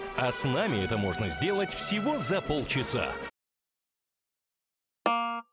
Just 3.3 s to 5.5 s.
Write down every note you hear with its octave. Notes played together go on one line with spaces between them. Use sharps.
A#3